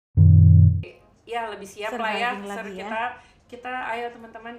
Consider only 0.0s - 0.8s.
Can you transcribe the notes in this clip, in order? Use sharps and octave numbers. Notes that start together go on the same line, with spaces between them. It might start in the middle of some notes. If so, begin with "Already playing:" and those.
F#2 A#2 D#3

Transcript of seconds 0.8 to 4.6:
ya lebih siap lah ya. Ser- ya. Kita kita ayo teman-teman